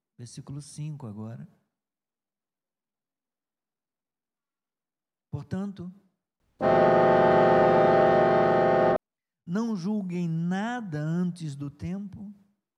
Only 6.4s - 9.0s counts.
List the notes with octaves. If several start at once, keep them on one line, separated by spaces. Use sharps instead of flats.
D#2 B2 F3 G#3 A3 C4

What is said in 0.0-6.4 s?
Versículo 5 agora. Portanto,